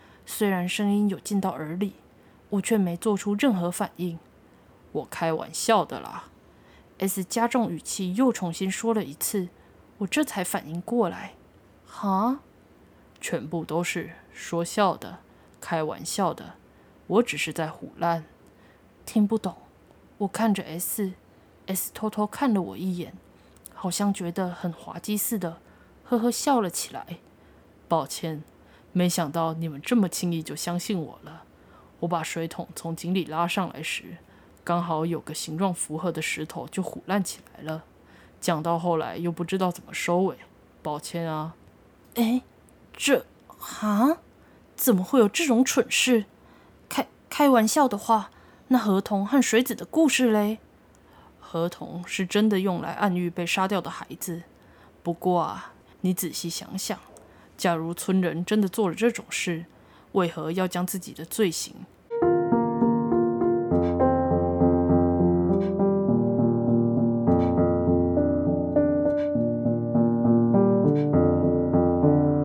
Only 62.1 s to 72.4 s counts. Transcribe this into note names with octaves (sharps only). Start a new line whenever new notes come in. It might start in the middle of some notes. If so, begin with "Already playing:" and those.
Already playing: A#4
F4
A#3
A#3
F4
F4
F2
C4
F2
F2
F2
F3
G3
G3
A#2
A#2
A#2
A#2
F2
F2
F2
D4
F2
D4
D4
A#2
A#2
A#2
A#2
G3
D3
F2
F2
F2
D3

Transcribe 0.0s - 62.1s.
虽然声音有进到耳里，我却没做出任何反应。我开玩笑的啦。S 加重语气，又重新说了一次，我这才反应过来。哈，全部都是说笑的，开玩笑的，我只是在胡乱。听不懂。我看着 S，S 偷偷看了我一眼，好像觉得很滑稽似的，呵呵笑了起来。抱歉，没想到你们这么轻易就相信我了。我把水桶从井里拉上来时，刚好有个形状符合的石头就虎烂起来了。讲到后来又不知道怎么收尾，抱歉啊。哎，这啊，怎么会有这种蠢事？开开玩笑的话。那河童和水子的故事嘞？河童是真的用来暗喻被杀掉的孩子。不过啊，你仔细想想，假如村人真的做了这种事，为何要将自己的罪行